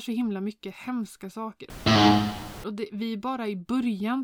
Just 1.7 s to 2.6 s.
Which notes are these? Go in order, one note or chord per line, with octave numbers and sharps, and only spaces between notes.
A2
G#2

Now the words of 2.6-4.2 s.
och det, vi är bara i början